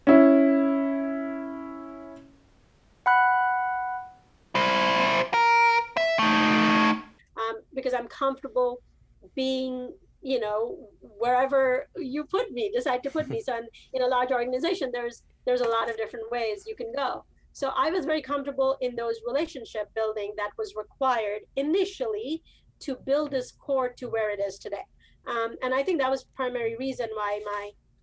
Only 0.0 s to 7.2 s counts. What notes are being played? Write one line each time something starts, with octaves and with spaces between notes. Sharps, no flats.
C#4 E4
F#5 B5 F#6
E4 C5
A#4
E5
A3 D#4